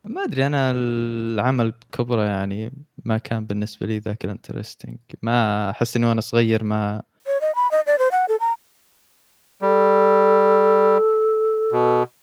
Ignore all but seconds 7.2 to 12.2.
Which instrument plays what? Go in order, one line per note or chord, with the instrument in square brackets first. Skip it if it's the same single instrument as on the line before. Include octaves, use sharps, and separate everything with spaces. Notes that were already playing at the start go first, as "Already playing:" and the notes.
[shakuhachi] C#5
D#5
B5
D#5
D5
C5
F#5
A4
A#5
[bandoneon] G3 [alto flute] A4
[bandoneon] B2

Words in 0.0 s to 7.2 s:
ما أدري أنا العمل بكبره يعني ما كان بالنسبة لي ذاك الانترستنج ما أحس إني وأنا صغير ما